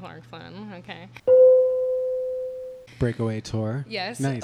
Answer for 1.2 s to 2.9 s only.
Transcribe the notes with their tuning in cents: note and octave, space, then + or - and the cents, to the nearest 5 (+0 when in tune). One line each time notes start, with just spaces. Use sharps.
C5 -40